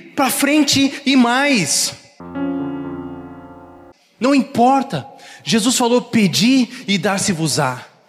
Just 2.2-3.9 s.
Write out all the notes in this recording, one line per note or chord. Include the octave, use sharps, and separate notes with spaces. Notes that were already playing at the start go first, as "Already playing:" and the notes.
Already playing: F2
F3 C#4
D3
F2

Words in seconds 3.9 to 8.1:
Não importa. Jesus falou: pedi e dar-se-vos-á.